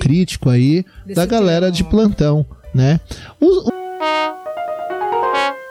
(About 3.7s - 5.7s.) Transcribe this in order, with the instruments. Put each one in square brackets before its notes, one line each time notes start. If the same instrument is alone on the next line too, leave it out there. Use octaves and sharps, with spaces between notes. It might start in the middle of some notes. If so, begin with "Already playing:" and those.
Already playing: [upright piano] F#4 F#5
[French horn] D#4
[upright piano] D#5
F5
D#5
F5
F#4 F#5
G#4 G#5
A#4 A#5
C5 C6
[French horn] C#4